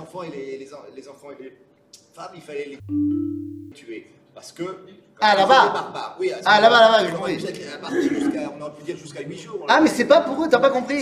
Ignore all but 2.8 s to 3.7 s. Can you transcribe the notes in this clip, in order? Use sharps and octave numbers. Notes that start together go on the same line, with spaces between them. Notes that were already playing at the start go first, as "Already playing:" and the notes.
Already playing: G2
D4
E4